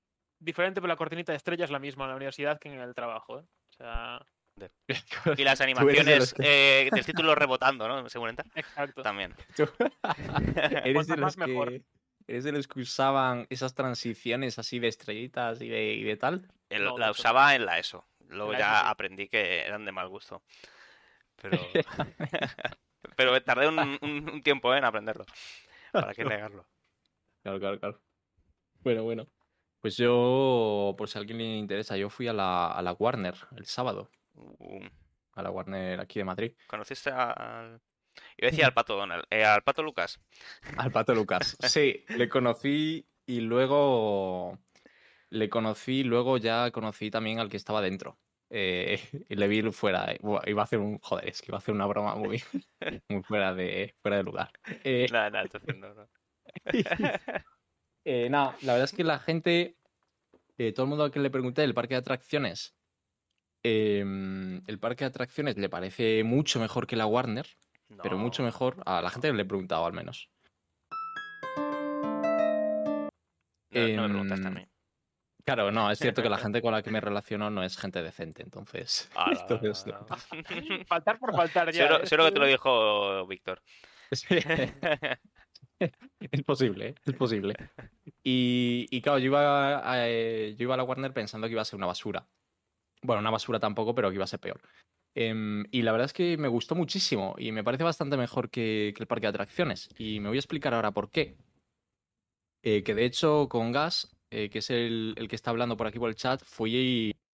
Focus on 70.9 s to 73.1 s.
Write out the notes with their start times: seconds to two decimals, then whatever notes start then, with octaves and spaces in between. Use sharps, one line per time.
70.92 E6
71.16 G#6
71.43 C5
71.57 D4
71.72 C5
72.03 A3
72.23 E5
72.38 D#5
72.86 D4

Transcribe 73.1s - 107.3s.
No, no me Em, preguntaste a mí. Claro, no, es cierto que la gente con la que me relaciono no es gente decente, entonces. Ala, entonces. Faltar por faltar ya. Seguro, ¿eh? seguro que te lo dijo Víctor. Sí. es posible, ¿eh? es posible. Y, y claro, yo iba, a, eh, yo iba a la Warner pensando que iba a ser una basura. Bueno, una basura tampoco, pero que iba a ser peor. Em, y la verdad es que me gustó muchísimo y me parece bastante mejor que, el parque de atracciones. Y me voy a explicar ahora por qué. Eh, que de hecho con Gas, eh, que es el, el que está hablando por aquí por el chat, fui